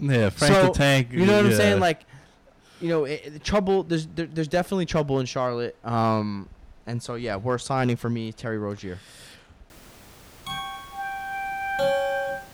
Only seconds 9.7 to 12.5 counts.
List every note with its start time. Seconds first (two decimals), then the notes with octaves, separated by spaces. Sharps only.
10.47 G5 C#6
10.93 G5
11.79 C#4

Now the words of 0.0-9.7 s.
Yeah. Frank So, the Tank. You know what I'm saying? Like, you know, it, it- trouble. There's there, there's definitely trouble in Charlotte. Um, and so yeah, worst signing for me, Terry Rozier.